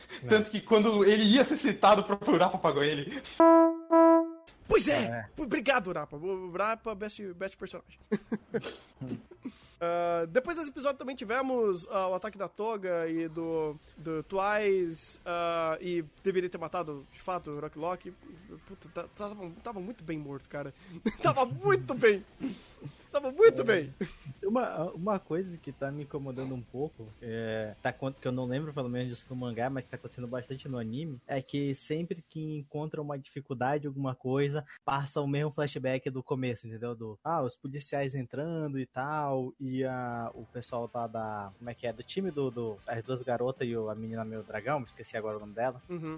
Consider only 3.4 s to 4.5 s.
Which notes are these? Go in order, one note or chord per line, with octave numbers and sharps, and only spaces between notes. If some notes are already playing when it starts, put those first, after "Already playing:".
Already playing: E4
E4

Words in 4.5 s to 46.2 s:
Pois é! é. Obrigado, Rapa. Rapa, best, best personagem. uh, depois desse episódio também tivemos uh, o ataque da Toga e do, do Twice uh, e deveria ter matado, de fato, o Rock Lock. Puta, tava, tava muito bem morto, cara. tava muito bem! Tava muito é. bem! Uma, uma coisa que tá me incomodando um pouco, é, tá, que eu não lembro pelo menos disso no mangá, mas que tá acontecendo bastante no anime, é que sempre que encontra uma dificuldade, alguma coisa, coisa, passa o mesmo flashback do começo, entendeu? Do, ah, os policiais entrando e tal, e a, o pessoal tá da, como é que é, do time do, do as duas garotas e o, a menina meu dragão, esqueci agora o nome dela, Uhum.